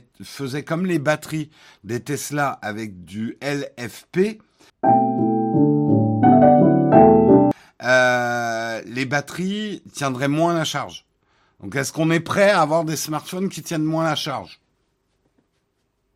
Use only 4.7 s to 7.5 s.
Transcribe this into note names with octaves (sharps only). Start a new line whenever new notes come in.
B2 A3 C4 E5 G5
B2 A3 E4
D3 A3 D4
A2 G3 D4
D3 G3 B3 F#5
E5
D5 F#5
D3 F#3 C4 E4
E2 B2 A3 E4 E5 G5
C3 G3 D4